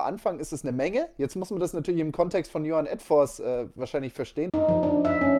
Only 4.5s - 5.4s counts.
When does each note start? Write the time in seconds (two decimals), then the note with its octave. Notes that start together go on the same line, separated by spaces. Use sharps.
4.54 D#4
4.68 F3
4.83 D4
5.05 E5
5.21 C#4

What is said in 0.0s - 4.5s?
anfangen, ist es eine Menge. Jetzt muss man das natürlich im Kontext von Johann Edfors äh, wahrscheinlich verstehen.